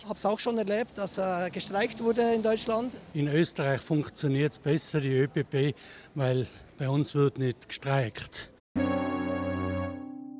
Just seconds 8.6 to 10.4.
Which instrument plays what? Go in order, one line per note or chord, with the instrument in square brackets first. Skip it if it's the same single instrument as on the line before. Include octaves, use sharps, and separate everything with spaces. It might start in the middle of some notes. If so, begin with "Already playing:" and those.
[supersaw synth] F#2 C#5 [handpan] C4 D4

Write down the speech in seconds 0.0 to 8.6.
Ich habe es auch schon erlebt, dass äh, gestreikt wurde in Deutschland. In Österreich funktioniert es besser, die ÖPP, weil bei uns wird nicht gestreikt.